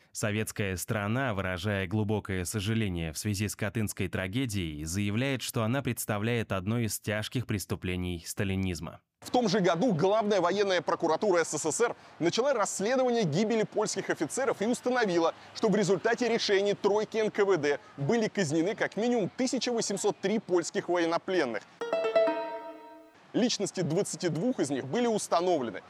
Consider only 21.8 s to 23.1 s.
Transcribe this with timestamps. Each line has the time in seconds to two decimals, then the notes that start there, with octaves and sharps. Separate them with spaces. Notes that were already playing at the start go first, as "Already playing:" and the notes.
21.81 A#4
21.93 E5
22.04 A4
22.16 E5
22.27 D#4